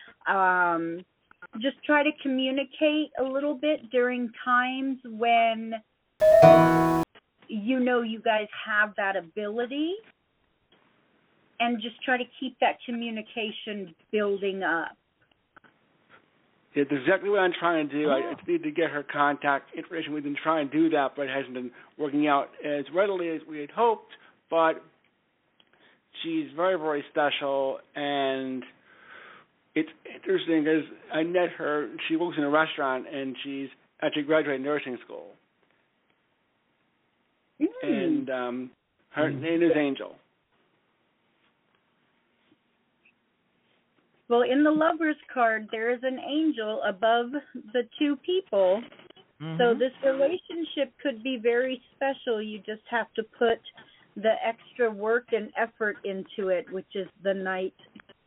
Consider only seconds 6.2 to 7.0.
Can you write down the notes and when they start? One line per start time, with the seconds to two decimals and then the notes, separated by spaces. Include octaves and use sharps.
6.21 D#5
6.32 E5
6.42 E3 B3 F#4 F#5